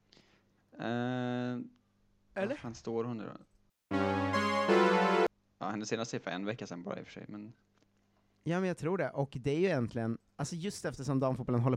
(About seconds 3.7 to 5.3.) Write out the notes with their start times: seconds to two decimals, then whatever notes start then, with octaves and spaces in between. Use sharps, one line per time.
3.91 G2 C#4
4.33 G#3 C#5 C6
4.68 F#3 G3 F4 A4 B4